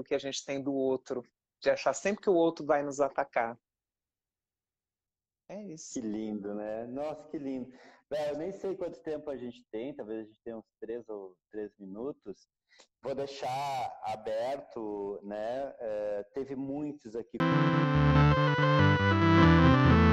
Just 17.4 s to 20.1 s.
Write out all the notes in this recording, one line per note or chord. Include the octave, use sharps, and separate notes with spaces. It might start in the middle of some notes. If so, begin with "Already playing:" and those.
Already playing: E3 C4
D3
D3
D2
D3 A4
C5
D3
B4
D3 C5
G2 B4
G2
E4
E3
C4
E2 D4
C4
C3
D4
E2
A3